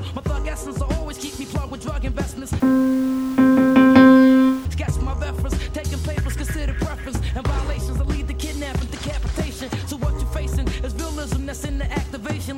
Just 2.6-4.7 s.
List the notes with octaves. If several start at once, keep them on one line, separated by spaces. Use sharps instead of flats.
C4
C4
C4
C4
C4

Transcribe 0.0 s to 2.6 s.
My thug essence will always keep me plugged with drug investments.